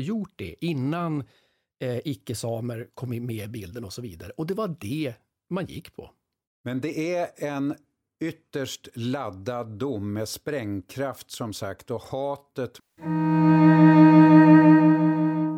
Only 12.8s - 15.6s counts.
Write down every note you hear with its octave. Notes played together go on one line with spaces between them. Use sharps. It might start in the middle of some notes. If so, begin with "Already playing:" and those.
E3 D#4